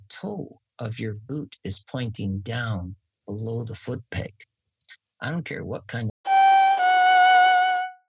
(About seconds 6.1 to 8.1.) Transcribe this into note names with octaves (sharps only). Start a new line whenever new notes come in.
G5
F#5